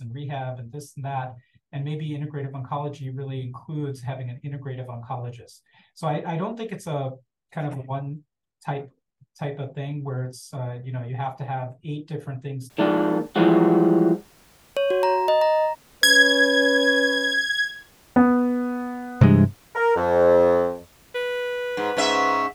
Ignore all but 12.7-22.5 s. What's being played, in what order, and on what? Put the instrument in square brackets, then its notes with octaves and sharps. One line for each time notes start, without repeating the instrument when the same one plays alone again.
[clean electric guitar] D#3 F3 G#3 A#3 D4
E3 F3 G3 G#3 F#4
[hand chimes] C#5
F#4
A#5
D#5
A#5
[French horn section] C#4 B4 [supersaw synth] G#6
[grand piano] B3
[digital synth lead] G2 [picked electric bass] C3 E3 G#3
[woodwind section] A#4
F2
[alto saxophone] B4
[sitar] G#2
G#2 C#4 E5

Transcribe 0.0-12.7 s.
and rehab and this and that, and maybe integrative oncology really includes having an integrative oncologist. So I, I don't think it's a kind of one type type of thing where it's uh, you know you have to have eight different things